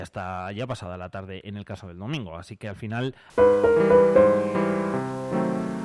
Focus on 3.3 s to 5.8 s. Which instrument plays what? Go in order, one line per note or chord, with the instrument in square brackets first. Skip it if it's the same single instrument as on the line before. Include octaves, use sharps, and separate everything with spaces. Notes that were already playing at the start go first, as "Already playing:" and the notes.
[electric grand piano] G#2 [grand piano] B4
[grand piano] A#4
[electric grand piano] E3 G3
[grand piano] B4
[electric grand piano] G#2 [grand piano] C5
[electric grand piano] E3 G3
C3
D#3 F#3 A3 C4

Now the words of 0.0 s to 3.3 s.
hasta ya pasada la tarde en el caso del domingo. Así que al final,